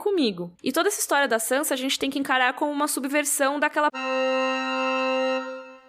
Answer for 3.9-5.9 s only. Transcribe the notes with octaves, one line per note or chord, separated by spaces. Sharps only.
C4 C5 A#5 E6 F6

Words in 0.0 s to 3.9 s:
comigo. E toda essa história da Sansa a gente tem que encarar como uma subversão daquela